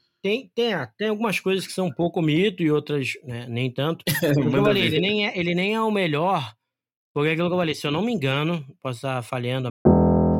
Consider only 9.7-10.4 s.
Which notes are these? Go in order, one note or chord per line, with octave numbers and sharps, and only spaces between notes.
E1